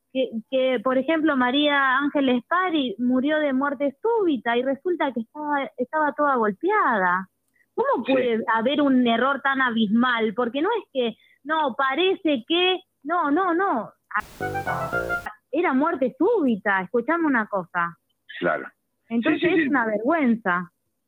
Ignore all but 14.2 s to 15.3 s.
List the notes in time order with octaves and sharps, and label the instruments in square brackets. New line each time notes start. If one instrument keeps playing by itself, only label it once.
[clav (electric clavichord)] G1 [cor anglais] F#5
[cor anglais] G5
[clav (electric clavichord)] F2 C3 E3 [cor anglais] F#5
[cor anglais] E5
[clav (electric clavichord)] A#1 [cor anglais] F5
[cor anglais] F5